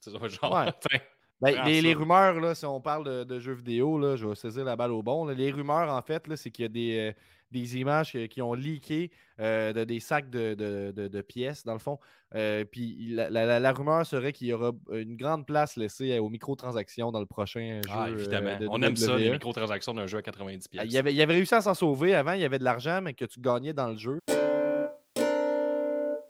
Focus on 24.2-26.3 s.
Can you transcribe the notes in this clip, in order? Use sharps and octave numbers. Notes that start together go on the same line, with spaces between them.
D3 D#3 G#3 C4 D4
C4 D4 A#4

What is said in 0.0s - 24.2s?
Genre, ouais. ben, les, les, rumeurs, là, si on parle de, jeux vidéo, là, je vais saisir la balle au bon. les rumeurs, en fait, c'est qu'il y a des, euh, des images qui ont leaké euh, de, des sacs de, de, pièces, dans le fond. Euh, puis la, rumeur serait qu'il y aura une grande place laissée aux microtransactions dans le prochain ah, jeu. Euh, évidemment. On aime ça, les microtransactions d'un jeu à 90$. Ah, il, avait, il avait réussi à s'en sauver. Avant, il y avait de l'argent, mais que tu gagnais dans le jeu.